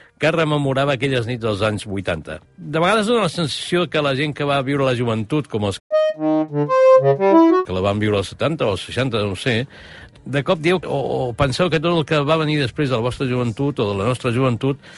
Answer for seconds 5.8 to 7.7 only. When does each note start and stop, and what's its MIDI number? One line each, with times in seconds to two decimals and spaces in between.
5.93 6.09 75
6.17 6.42 51
6.51 6.62 50
6.69 6.96 72
7.00 7.11 49
7.18 7.32 55
7.32 7.50 64
7.51 7.59 66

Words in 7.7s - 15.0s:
que la van viure als 70 o als 60, no sé, de cop dieu o, o penseu que tot el que va venir després de la vostra joventut o de la nostra joventut